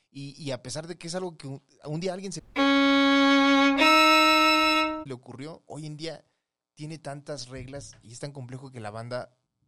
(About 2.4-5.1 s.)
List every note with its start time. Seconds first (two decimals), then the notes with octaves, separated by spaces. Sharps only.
2.56 C#4
3.78 D#4 E6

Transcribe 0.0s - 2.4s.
Y, y a pesar de que es algo que un, un día a alguien se